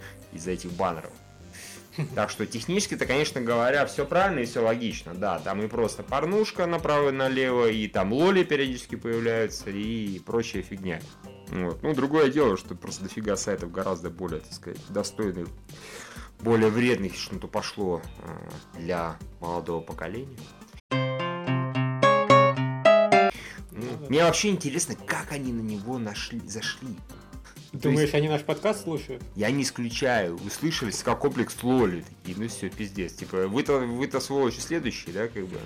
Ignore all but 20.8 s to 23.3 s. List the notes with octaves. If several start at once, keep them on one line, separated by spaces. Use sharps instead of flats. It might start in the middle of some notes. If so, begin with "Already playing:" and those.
C3 C5
F3
C3
C3
G#3 C#5
C3 C#5
C3
G#3 E5
G3 F5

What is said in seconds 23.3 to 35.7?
Ну, мне вообще интересно, как они на него нашли, зашли. Думаешь, есть, они наш подкаст слушают? Я не исключаю. Услышали, как комплекс лоли. Такие, ну все, пиздец. Типа, вы-то, вы-то сволочи следующие, да, как бы.